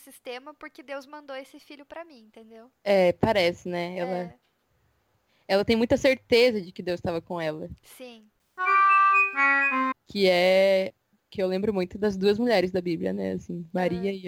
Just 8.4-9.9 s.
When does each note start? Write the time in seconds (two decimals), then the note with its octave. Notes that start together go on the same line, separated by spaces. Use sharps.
8.58 F#4
8.66 G4 D7
8.89 E7
9.13 D#7
9.36 C#4 C#7
9.60 D#7
9.71 C4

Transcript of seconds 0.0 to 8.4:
sistema porque Deus mandou esse filho pra mim, entendeu? É, parece, né? Ela, É, ela tem muita certeza de que Deus estava com ela. sim.